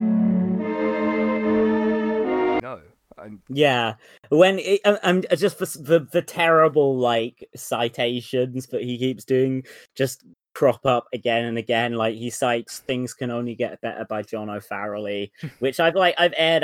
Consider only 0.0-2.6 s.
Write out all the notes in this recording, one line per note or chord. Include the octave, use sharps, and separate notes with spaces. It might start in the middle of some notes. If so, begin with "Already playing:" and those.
Already playing: A2 F#3 A3
A3 D#4 A4 C5
A3 D#4 A4
C4 D#4 F#4 A#4 F5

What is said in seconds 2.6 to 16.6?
know. I'm, Yeah, when it, I'm just the, the the terrible like citations that he keeps doing just crop up again and again. Like he cites "Things Can Only Get Better" by John O'Farrell, which I've like I've aired